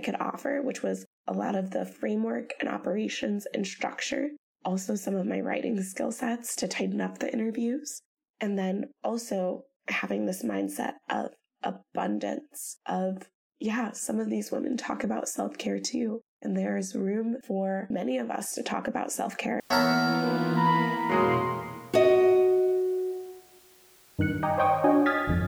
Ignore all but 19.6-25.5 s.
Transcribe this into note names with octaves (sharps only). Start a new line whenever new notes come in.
E3 A#3 B3 A#4 C#5 E5 A5
D#4 F4 B4
A#5 B5
F2 B2 F#3 G#3 A#3 E4 F5 C6
F#4 D#5
G2 D#3 F#6 C#7
D#5 G5 G#5 A#5 D6
C5 C#5 D#5 G5 C#6 D#6
D4 F#4 C#5 D#5 G#5
D#6 F6 G#6 A6 B6
G#1 F2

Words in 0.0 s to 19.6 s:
could offer, which was a lot of the framework and operations and structure. Also, some of my writing skill sets to tighten up the interviews. And then also having this mindset of abundance of, yeah, some of these women talk about self care too. And there is room for many of us to talk about self care.